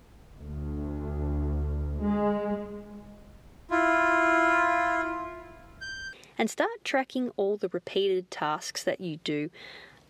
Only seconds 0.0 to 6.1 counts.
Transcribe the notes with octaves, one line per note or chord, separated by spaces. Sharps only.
D2
G#3
E4 F4
G6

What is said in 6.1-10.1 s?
and start tracking all the repeated tasks that you do